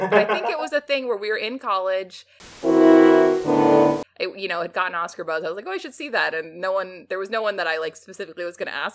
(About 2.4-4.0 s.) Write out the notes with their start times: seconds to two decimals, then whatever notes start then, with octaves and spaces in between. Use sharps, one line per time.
2.64 E3 C4 E4 F#4 A#4
3.46 A2 D3 D#3 B3 D4